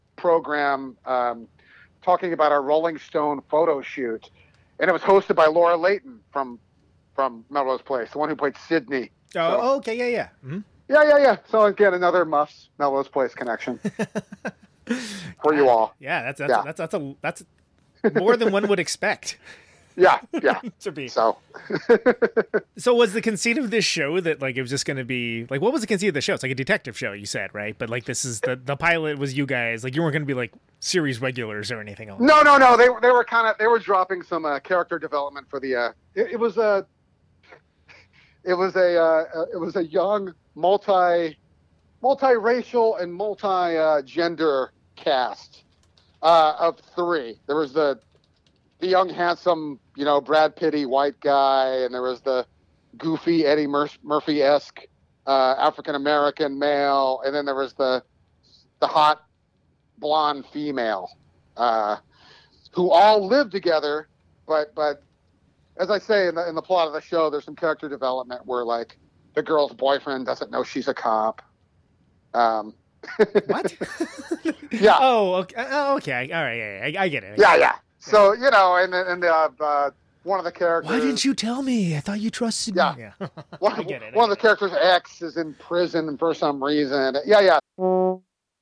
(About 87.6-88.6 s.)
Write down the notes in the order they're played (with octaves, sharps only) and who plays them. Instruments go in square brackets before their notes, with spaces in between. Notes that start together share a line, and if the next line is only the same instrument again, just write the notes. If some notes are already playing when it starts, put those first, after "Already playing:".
[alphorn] F#3